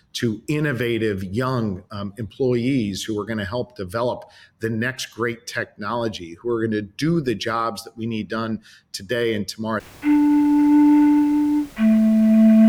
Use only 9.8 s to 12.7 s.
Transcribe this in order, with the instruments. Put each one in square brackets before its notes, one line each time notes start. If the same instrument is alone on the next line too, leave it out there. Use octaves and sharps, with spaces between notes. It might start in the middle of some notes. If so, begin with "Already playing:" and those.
[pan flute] D4
A3